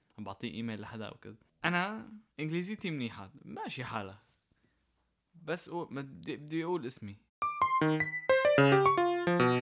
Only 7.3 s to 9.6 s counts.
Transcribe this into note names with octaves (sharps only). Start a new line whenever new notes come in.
D6
C6
D#3
B6
C5
D5
C#3
G4
C#6
F4
F3
B2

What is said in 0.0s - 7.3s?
عم بعطيه ايميل لحدا أو كذا أنا انجليزيتي منيحه ماشي حالها بس أقول ما بدي بدي أقول اسمي.